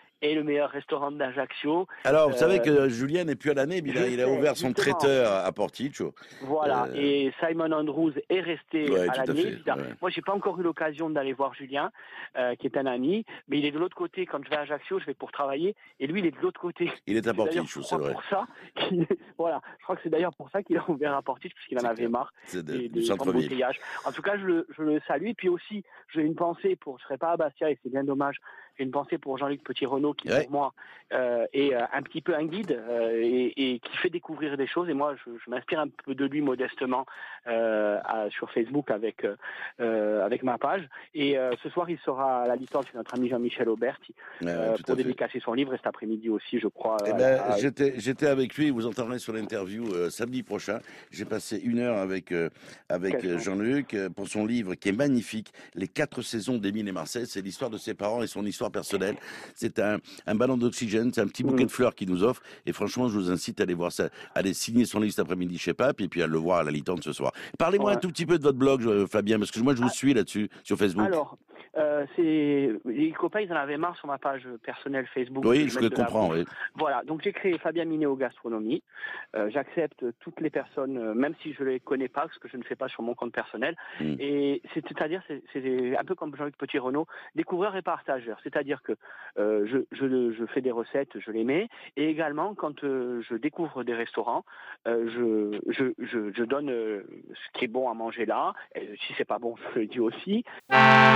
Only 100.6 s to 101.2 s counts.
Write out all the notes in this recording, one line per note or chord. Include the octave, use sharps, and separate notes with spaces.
C3 A3 G4